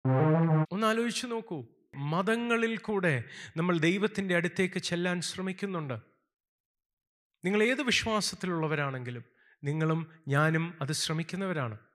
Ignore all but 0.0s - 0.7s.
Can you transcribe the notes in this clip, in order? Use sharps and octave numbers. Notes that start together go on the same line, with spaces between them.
C3
D#3
E3
D#3